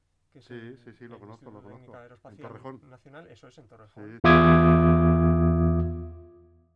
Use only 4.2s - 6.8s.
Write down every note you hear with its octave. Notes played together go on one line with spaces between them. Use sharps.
E2 F4 E5 D6 D#6 G#6